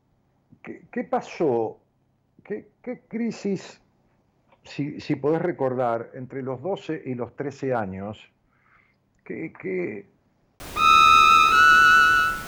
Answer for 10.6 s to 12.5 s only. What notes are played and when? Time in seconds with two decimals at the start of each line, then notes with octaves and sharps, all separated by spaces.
10.78 D#6 E6
11.51 E6 F#6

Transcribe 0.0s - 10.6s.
¿qué, pasó? ¿Qué, crisis, si, si podés recordar, entre los 12 y los 13 años, qué, qué,